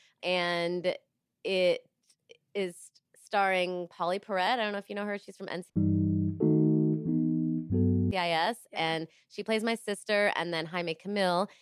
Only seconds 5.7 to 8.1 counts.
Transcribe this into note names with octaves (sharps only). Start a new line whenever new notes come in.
G2 E3 G3 D#4
D#3 A3 D#4 F#4 A4
E3 B3 D#4
G2 F#3 B3 F#4 A4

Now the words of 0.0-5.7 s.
And it is starring Pauley Perrette. I don't know if you know her. She's from NCIS.